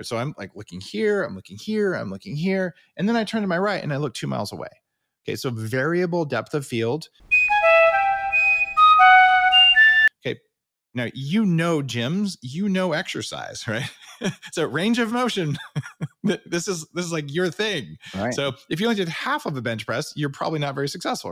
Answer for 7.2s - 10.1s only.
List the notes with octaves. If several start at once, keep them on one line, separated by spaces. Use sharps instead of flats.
D#7
G#5
E5
G5
D#7
D#6
F#5
F7
A6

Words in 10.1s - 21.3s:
Okay, now you know gyms, you know exercise, right? so range of motion. this is this is like your thing. Right. So if you only did half of a bench press, you're probably not very successful,